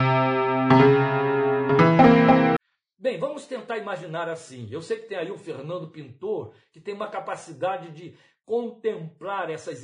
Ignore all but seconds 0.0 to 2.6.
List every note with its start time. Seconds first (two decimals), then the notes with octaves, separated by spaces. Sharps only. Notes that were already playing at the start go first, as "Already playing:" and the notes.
Already playing: C3
0.70 C3
0.80 C#3
1.69 C#3
1.79 E3
1.99 C4
2.04 A#3
2.28 C4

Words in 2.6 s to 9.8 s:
Bem, vamos tentar imaginar assim. Eu sei que tem aí o Fernando Pintor, que tem uma capacidade de contemplar essas